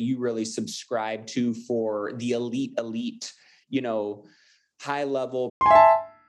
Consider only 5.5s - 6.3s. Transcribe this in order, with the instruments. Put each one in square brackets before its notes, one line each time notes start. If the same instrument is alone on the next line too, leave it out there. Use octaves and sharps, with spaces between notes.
[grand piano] C6
G#5
E5
A5